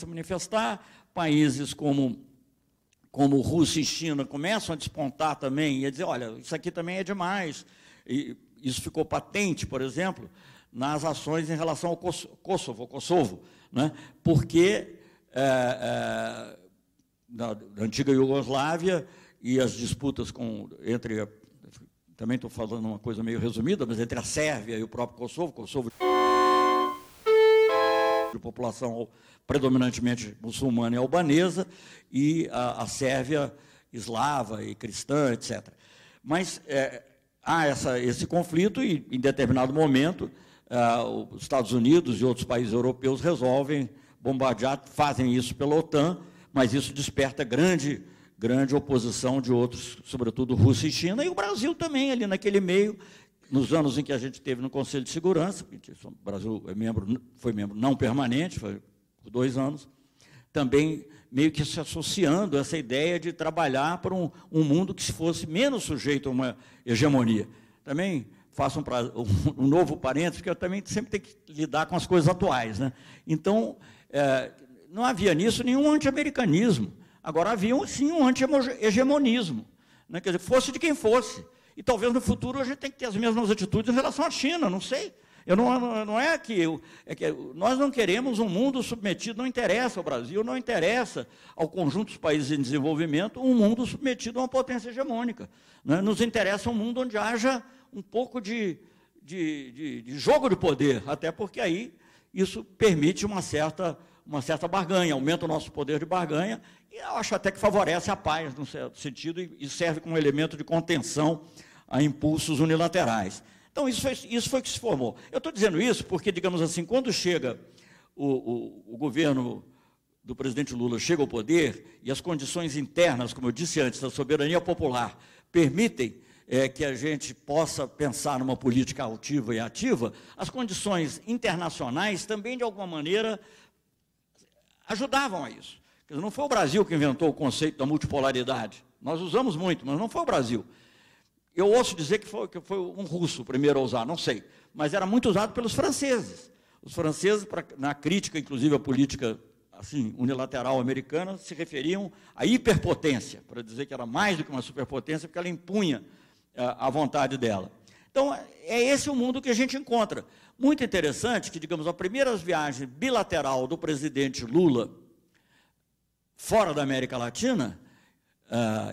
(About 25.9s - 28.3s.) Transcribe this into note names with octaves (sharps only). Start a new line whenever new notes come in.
B2 D4 F#4 C5 C6
A4
E4 A4 C5 E5 G#5